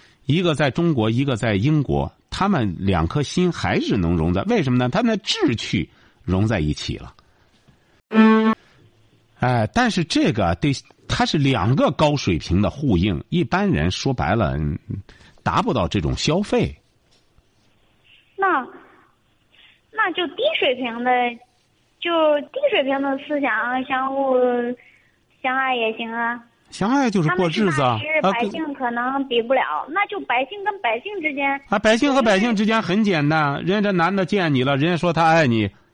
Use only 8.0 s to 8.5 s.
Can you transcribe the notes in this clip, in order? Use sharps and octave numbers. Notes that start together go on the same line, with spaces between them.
A3